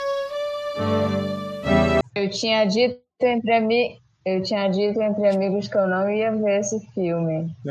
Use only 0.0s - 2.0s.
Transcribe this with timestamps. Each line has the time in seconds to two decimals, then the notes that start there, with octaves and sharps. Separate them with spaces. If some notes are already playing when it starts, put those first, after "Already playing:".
Already playing: C#5
0.34 D5
0.77 G2 D3 A3
1.65 E2 C#3 G3 E5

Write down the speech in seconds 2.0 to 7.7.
Eu tinha dito entre amigos eu tinha dito entre amigos que eu não ia ver esse filme.